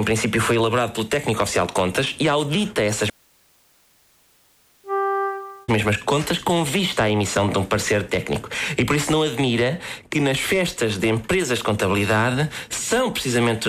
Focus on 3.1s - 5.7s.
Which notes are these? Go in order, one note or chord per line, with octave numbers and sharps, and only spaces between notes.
G4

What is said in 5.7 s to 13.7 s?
mesmas contas com vista à emissão de um parecer técnico. E por isso não admira que nas festas de empresas de contabilidade são precisamente